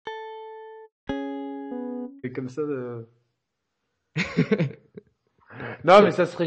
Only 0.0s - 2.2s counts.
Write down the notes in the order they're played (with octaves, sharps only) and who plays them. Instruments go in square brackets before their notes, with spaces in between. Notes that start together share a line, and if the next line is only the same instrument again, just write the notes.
[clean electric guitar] A4
[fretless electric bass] C#4 [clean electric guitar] G#4
[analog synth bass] B3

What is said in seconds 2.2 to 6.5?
et comme ça. euh, non, mais ça serait